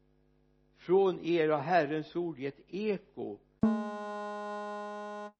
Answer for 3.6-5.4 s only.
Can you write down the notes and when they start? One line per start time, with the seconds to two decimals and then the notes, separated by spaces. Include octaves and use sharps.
3.63 G#3 A3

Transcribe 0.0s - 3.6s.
Från er har Herrens ord gett eko